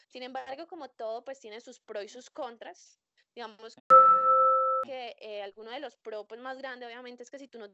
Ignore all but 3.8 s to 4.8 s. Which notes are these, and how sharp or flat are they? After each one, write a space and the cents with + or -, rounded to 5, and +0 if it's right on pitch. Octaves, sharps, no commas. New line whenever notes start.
C5 +0 E6 +0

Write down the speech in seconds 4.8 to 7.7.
que eh, alguno de los pros pues, más grandes, obviamente, es que si tú no